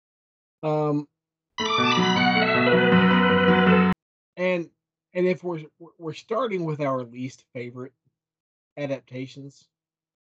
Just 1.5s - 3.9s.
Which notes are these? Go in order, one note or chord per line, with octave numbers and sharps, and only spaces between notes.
A3 B5
D6
B2
A5
B5
F#3
B2 F#5
A3
E5
B2
B4
F#3
F#2
B3
F#2
F#3
F#2 A4